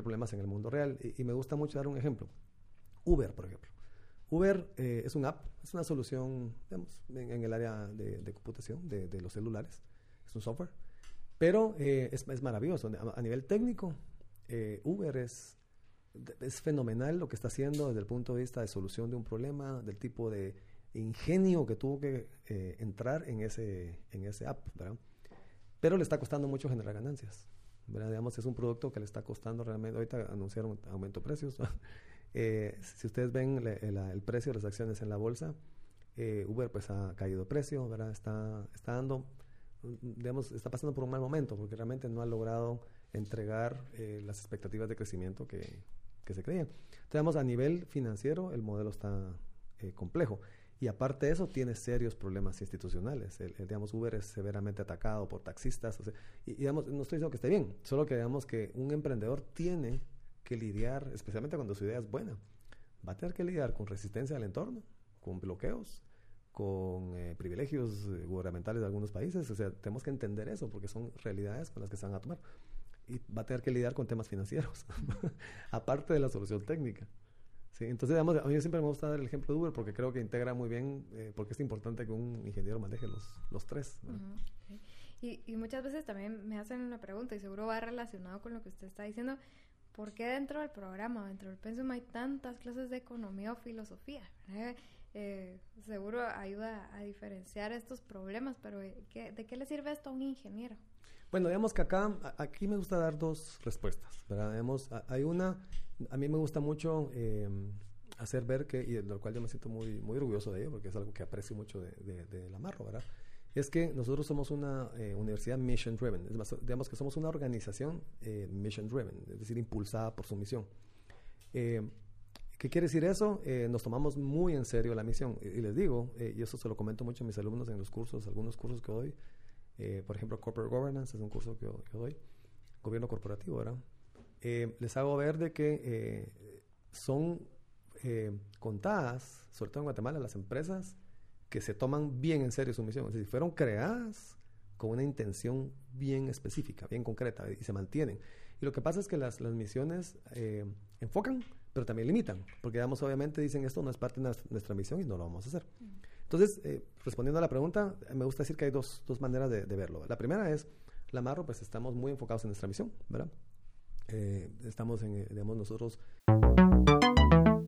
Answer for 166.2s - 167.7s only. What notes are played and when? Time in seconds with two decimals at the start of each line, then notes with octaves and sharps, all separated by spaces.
166.28 A2
166.43 B1
166.58 F#3
166.72 B1
166.87 D3 D6
167.02 B3 C6
167.17 D2 B5
167.32 E3
167.46 A3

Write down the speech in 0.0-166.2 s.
problemas en el mundo real. Y, me gusta mucho dar un ejemplo. Uber, por ejemplo. Uber eh, es una app, es una solución, digamos, en, el área de, computación de, los celulares. Es un software. Pero eh, es, es, maravilloso. A, nivel técnico, Uber es, es fenomenal lo que está haciendo desde el punto de vista de solución de un problema, del tipo de ingenio que tuvo que entrar en ese, en ese app, ¿verdad? Pero le está costando mucho generar ganancias. ¿verdad? Digamos, es un producto que le está costando realmente, ahorita anunciaron aumento de precios. eh, si ustedes ven el precio de las acciones en la bolsa, eh, Uber pues ha caído de precio. Está, está dando, digamos, está pasando por un mal momento porque realmente no ha logrado entregar eh, las expectativas de crecimiento que, se creían. Entonces, digamos, a nivel financiero el modelo está complejo. Y aparte de eso, tiene serios problemas institucionales. El, digamos, Uber es severamente atacado por taxistas. y, digamos, no estoy diciendo que esté bien, solo que digamos que un emprendedor tiene que lidiar, especialmente cuando su idea es buena, va a tener que lidiar con resistencia al entorno, con bloqueos, con eh, privilegios eh, gubernamentales de algunos países. O sea, tenemos que entender eso porque son realidades con las que se van a tomar. Y va a tener que lidiar con temas financieros, aparte de la solución técnica. Sí, entonces, a mí siempre me gusta dar el ejemplo de Uber porque creo que integra muy bien, eh, porque es importante que un ingeniero maneje los, los tres. y, y, muchas veces también me hacen una pregunta y seguro va relacionado con lo que usted está diciendo. ¿Por qué dentro del programa, dentro del pensum hay tantas clases de economía o filosofía? Eh, seguro ayuda a diferenciar estos problemas, pero eh, ¿de qué le sirve esto a un ingeniero? Bueno, digamos que acá, aquí me gusta dar dos respuestas, ¿verdad? hay una, a mí me gusta mucho eh, hacer ver que, y de lo cual yo me siento muy, muy orgulloso de ello, porque es algo que aprecio mucho de, de, la Marro, ¿verdad? Es que nosotros somos una universidad mission driven, es más, digamos que somos una organización mission driven, es decir, impulsada por su misión. ¿Qué quiere decir eso? Eh, nos tomamos muy en serio la misión. Y, les digo, eh, y eso se lo comento mucho a mis alumnos en los cursos, algunos cursos que doy. Eh, por ejemplo, Corporate Governance es un curso que yo, doy. Gobierno corporativo, ¿verdad? les hago ver de que son contadas, sobre todo en Guatemala, las empresas que se toman bien en serio su misión. Es decir, fueron creadas con una intención bien específica, bien concreta, y se mantienen. Y lo que pasa es que las, las misiones enfocan, pero también limitan, porque digamos, obviamente dicen esto no es parte de nuestra misión y no lo vamos a hacer. Entonces, eh, respondiendo a la pregunta, me gusta decir que hay dos, dos maneras de, verlo. La primera es, la Marro, pues estamos muy enfocados en nuestra misión, ¿verdad? Eh, estamos en, eh, digamos, nosotros